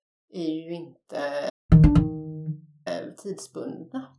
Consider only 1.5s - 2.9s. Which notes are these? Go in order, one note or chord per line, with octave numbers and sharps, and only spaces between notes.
D#3
D4
D#3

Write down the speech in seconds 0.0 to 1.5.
är ju inte